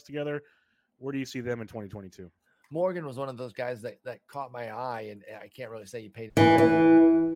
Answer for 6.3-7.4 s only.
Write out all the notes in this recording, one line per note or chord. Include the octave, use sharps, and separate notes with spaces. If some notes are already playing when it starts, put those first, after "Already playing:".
E3
E3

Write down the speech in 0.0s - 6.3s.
together. Where do you see them in 2022? Morgan was one of those guys that, that caught my eye, and I can't really say he paid